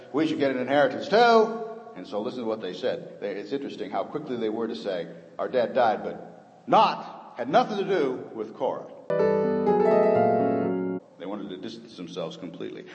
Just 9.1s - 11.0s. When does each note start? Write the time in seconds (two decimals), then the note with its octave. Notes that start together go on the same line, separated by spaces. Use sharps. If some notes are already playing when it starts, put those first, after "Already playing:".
Already playing: E3 G3 B4 D5 D#5
9.19 G2 A4
9.43 B3
9.66 F#3 G#4
9.80 A4
9.85 E5
9.90 A3 D#5
10.03 E5
10.15 A#2 F5
10.39 C#4
10.63 F#3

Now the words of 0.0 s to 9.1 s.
We should get an inheritance too. And so listen to what they said. It's interesting how quickly they were to say, our dad died, but not, had nothing to do with Korah.